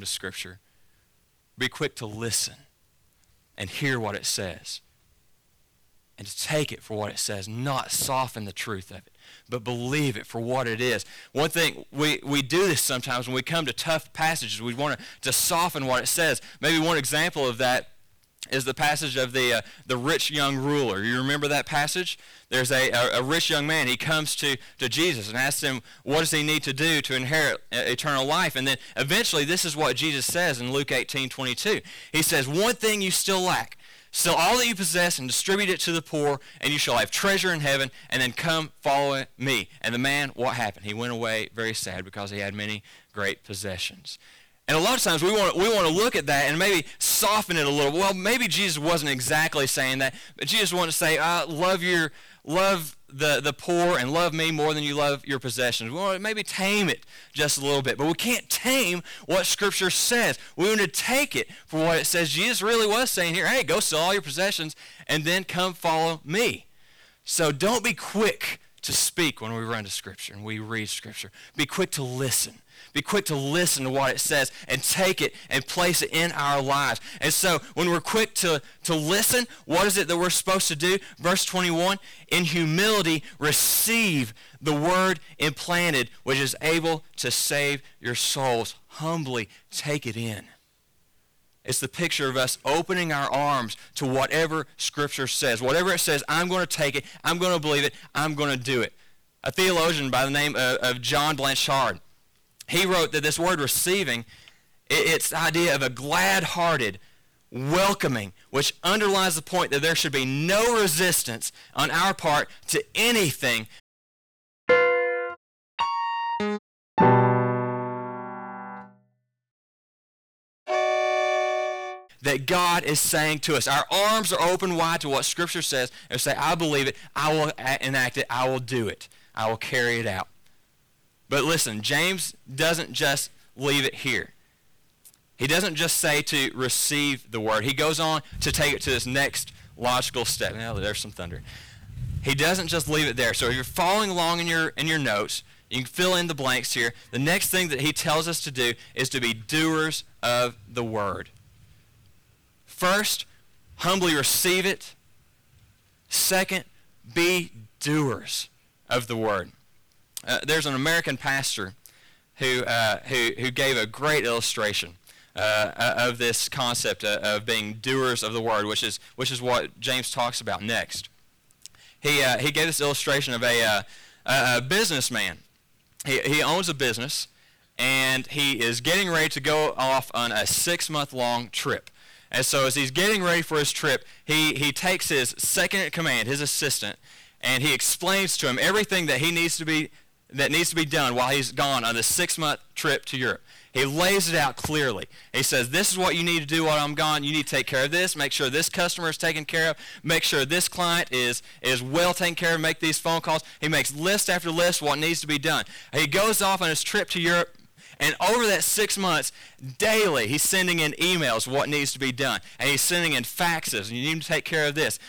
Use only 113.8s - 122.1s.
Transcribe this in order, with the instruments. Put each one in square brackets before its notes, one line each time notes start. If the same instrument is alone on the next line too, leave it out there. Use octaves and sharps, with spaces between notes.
[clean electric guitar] F4 [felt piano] B4
[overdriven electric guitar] A#5 [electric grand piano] C#6
[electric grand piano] G#3
[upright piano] B2 G3 A5
[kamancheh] F#4 D5 [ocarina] D#5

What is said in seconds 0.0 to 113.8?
to Scripture. Be quick to listen and hear what it says and to take it for what it says, not soften the truth of it, but believe it for what it is. One thing, we, we do this sometimes when we come to tough passages. We want to, to soften what it says. Maybe one example of that is the passage of the, uh, the rich young ruler. You remember that passage? There's a, a, a, rich young man. He comes to, to Jesus and asks him, what does he need to do to inherit uh, eternal life? And then eventually, this is what Jesus says in Luke 18, 22. He says, one thing you still lack. Sell all that you possess and distribute it to the poor, and you shall have treasure in heaven, and then come follow me. And the man, what happened? He went away very sad because he had many great possessions. And a lot of times we want, we want to look at that and maybe soften it a little. Well, maybe Jesus wasn't exactly saying that, but Jesus wanted to say, love your love the, the poor and love me more than you love your possessions. We want to maybe tame it just a little bit, but we can't tame what Scripture says. We want to take it for what it says. Jesus really was saying here, hey, go sell all your possessions and then come follow me. So don't be quick to speak when we run to Scripture and we read Scripture. Be quick to listen. Be quick to listen to what it says and take it and place it in our lives. And so when we're quick to, to listen, what is it that we're supposed to do? Verse 21, in humility receive the word implanted, which is able to save your souls. Humbly take it in. It's the picture of us opening our arms to whatever Scripture says. Whatever it says, I'm going to take it, I'm going to believe it, I'm going to do it. A theologian by the name of, of John Blanchard, he wrote that this word receiving, it's the idea of a glad-hearted, welcoming, which underlies the point that there should be no resistance on our part to anything